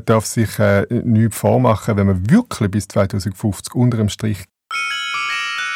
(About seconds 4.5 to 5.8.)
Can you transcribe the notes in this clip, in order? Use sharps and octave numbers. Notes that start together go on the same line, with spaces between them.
E6 F6 C#7 D#7
G#6 F#7
D6 E6 D7
G#6 A#6 D7 E7
F#6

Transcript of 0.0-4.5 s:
darf sich äh, nichts vormachen, wenn man wirklich bis 2050 unter dem Strich